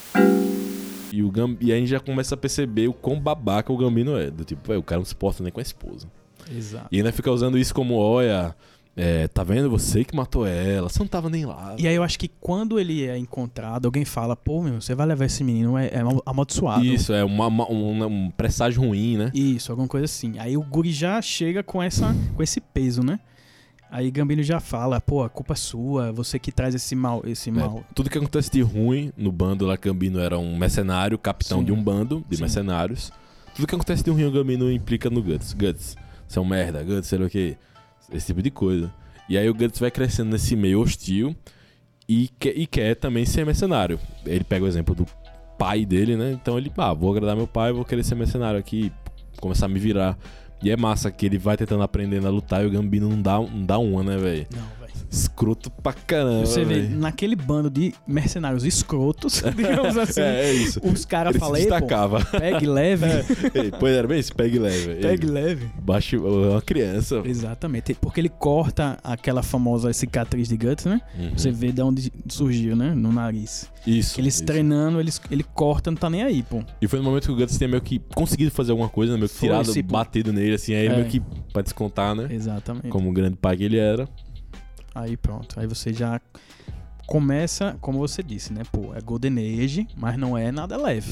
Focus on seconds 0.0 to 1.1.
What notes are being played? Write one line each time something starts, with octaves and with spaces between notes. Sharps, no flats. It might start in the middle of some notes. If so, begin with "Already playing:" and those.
G3 A3 C#4 F4 G4 B4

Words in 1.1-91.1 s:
E, o Gam... e aí a gente já começa a perceber o quão babaca o Gambino é. Do tipo, "Véi, o cara não se porta nem com a esposa. Exato. E ainda fica usando isso como, olha, é, tá vendo? Você que matou ela. Você não tava nem lá. E aí eu acho que quando ele é encontrado, alguém fala, pô, meu, você vai levar esse menino, é, é amaldiçoado. Isso, é uma, uma- um, um presságio ruim, né? Isso, alguma coisa assim. Aí o Guri já chega com, essa, com esse peso, né? Aí Gambino já fala, pô, a culpa é sua, você que traz esse mal, esse mal. É, tudo que acontece de ruim no bando lá, Gambino era um mercenário, capitão Sim. de um bando de Sim. mercenários. Tudo que acontece de ruim, o Gambino implica no Guts. Guts, você é um merda, Guts, sei lá o que. Esse tipo de coisa. E aí o Guts vai crescendo nesse meio hostil e, que- e quer também ser mercenário. Ele pega o exemplo do pai dele, né? Então ele, ah, vou agradar meu pai, vou querer ser mercenário aqui, começar a me virar. E é massa que ele vai tentando aprender a lutar e o Gambino não dá, não dá uma, né, velho? Não, velho. Escroto pra caramba. Você vê, naquele bando de mercenários escrotos, digamos assim, É, é isso. os caras Ele se falam, "Ei, pô, destacava. pegue leve, Ei, pois era bem isso, pegue leve. Pegue leve. Baixe uma criança. Exatamente, porque ele corta aquela famosa cicatriz de Guts, né? Uhum. Você vê de onde surgiu, né? No nariz. Isso. Eles isso. treinando, eles, ele corta, não tá nem aí, pô. E foi no momento que o Guts tinha meio que conseguido fazer alguma coisa, né? meio que Foi, tirado, tipo- batido nele, assim, aí ele É. meio que pra descontar, né? Exatamente. Como o grande pai que ele era. Aí pronto. Aí você já começa, como você disse, né? Pô, é Golden Age, mas não é nada leve.